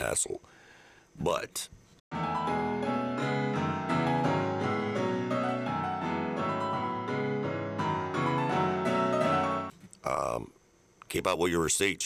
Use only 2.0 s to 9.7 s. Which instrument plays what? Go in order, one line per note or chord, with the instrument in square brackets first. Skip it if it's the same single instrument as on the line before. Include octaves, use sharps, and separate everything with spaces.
[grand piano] E2 D#3 A3
G#5
B5
E2 B2 G#3 G#5
B2 A3 C#4 G#5
C#3 G#3 B3
F#2 D#3 A3
E2 C#3 E3 B3 E5
G#5
G#2 D#3 F#3 C#4
A2 G#3 B3
B2 F#3 C#4 C#5
B2 A3 C#4 D#5
F#5
E5
F#2 D#3 A3 G#5
F#5
F#2 E3 G#3 B3 A5
G#2 D#3 F#3 A3 C#4 C#6
B5
B5
A2 F#3 B3 B5
C#3 G#3 B3
G#2 E3 G#3 C#4
F#2 D#3 F#3 B5
C#3 E3 B3 C#6
B5
A5
F#2 D#3 F#3 A3 F#5
B2 F#3 A3 C#4 E5
D#5
F#2 D#3 A3 C#4 E5
F#5
C#6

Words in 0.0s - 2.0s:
hassle. But